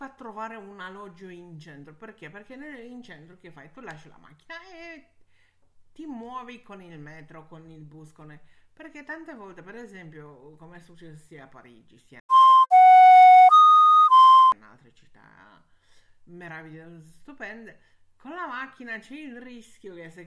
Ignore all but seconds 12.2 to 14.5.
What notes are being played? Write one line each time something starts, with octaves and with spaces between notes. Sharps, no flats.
C6
F#5
D#6
C6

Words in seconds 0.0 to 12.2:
a trovare un alloggio in centro, perché? Perché in centro che fai? Tu lasci la macchina e ti muovi con il metro, con il bus, con il... perché tante volte, per esempio, come è successo sia a Parigi sia